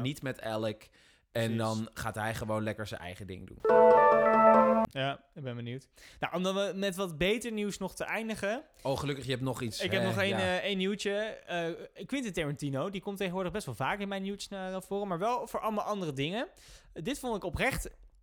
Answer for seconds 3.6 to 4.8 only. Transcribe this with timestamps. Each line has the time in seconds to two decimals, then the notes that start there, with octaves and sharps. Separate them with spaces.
3.65 A4
3.69 A3 B4
3.90 A3
3.97 D5
4.12 A3
4.26 E5
4.33 A3
4.47 D5
4.54 A3 C5